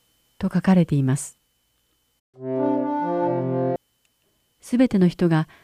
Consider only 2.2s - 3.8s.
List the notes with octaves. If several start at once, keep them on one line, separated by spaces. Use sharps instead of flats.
C3
D4
D4
F3
C3
F3